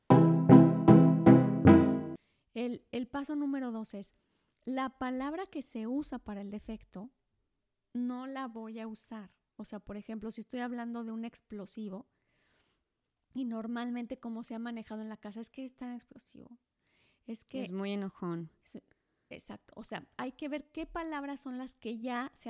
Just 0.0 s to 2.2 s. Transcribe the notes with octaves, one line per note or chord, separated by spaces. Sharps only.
C3 E3 G#3 C4 E4
C3 E3 G#3 C4 E4
C3 E3 G#3 C4 E4
C3 E3 G#3 C4 E4
F#2 D#3 G#3 C4 E4